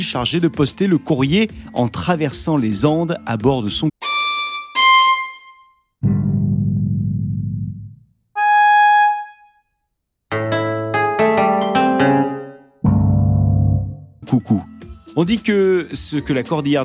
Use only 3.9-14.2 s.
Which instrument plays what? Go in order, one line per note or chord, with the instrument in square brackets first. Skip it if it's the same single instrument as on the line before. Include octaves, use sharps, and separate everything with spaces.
[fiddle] D6
C6
[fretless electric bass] A#1 G#2 D3 G3
[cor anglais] G#5
[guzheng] A2
E4
G#4
A3
G3
C6
C4
C#3
[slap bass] C2 G2 D3 A3